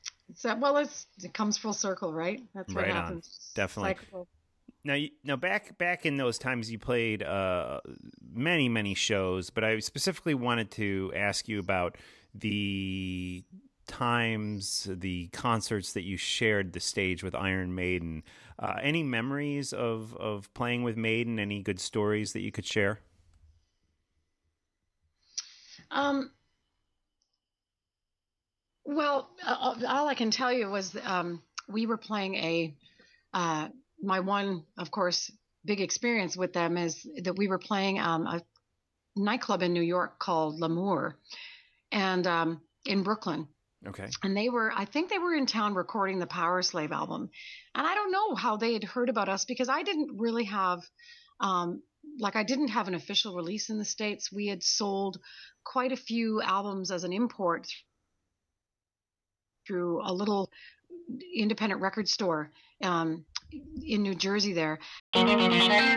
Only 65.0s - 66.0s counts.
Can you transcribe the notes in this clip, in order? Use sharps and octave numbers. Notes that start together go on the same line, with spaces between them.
F#3 A#3
G#3
F#3
F3
F#3
G#3
C4